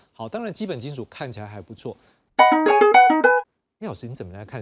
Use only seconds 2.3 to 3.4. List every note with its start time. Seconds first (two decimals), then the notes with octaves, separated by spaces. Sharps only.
2.39 D#5 F#5 B5
2.52 D#4
2.66 G#4 C#5 G#5
2.81 G#4
2.94 B4 F#5
3.10 D#4
3.24 B4 G#5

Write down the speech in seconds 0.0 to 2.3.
好，当然基本金属看起来还不错。